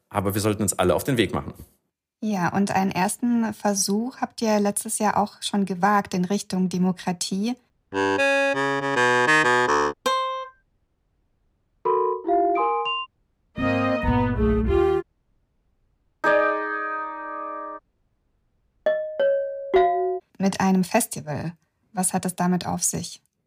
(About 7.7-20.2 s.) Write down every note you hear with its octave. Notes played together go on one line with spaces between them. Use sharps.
G2
C#4
C#3
C#3
B2
D#3
B2
D2
C5
F#4 A4 A#4 B5 C6
E4 F4 G4 F5
A#4 G#5 C6 D#6 D7
C6 F7
G#1 A#3 C4 F4 D#5
G1 A#2 B3 A#5
B1 A3 G#4
D#2 F4 G4
D#4 G#4 D5 D#5
D#5
C#5
F#4 F5